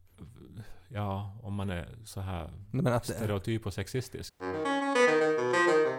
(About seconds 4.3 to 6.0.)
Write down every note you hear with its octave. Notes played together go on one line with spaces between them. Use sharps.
F#2
D#3
C#4
C#4
B3
D#3
D#3
B2
F3
D#3
C3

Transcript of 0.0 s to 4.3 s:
Ja, om man är så här Nej men att, stereotyp och sexistisk.